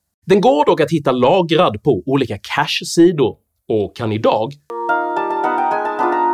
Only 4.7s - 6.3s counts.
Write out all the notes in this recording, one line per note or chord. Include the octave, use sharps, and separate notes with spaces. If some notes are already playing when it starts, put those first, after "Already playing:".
Already playing: A#3 F4
D#4 F5
G3 A5
A5
B3 D#4 F#5
G5
G#3 G#5
A5
B3 D4 F4 A5
A#5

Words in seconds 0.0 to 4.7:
Den går dock att hitta lagrad på olika cache-sidor och kan idag